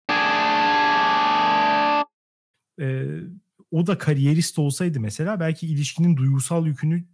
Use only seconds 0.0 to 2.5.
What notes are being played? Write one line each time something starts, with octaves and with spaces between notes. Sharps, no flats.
D4 G#4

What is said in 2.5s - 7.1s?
e, o da kariyerist olsaydı mesela belki ilişkinin duygusal yükünü